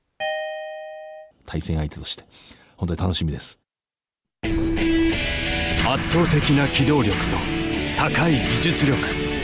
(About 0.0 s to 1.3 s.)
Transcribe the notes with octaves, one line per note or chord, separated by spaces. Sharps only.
D#5 G5 A#6 D#7 G7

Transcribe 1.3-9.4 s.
対戦相手として。本当に楽しみです。圧倒的な機動力と高い技術力。